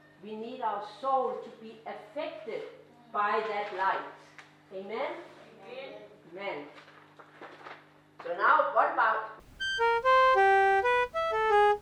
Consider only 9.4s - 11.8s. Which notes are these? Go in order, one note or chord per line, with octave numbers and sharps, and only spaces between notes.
G6
A#4
C5
G4
B4
E5
A4
G#4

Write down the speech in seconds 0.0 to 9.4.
We need our soul to be affected by that light. Amen? Amen. So now, what about